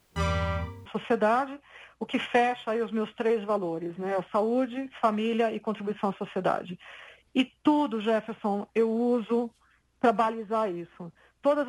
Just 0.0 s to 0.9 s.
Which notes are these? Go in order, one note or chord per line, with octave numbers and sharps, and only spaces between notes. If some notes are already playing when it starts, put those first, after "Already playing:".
E2 G2 C3 G3 A#3 B5 D6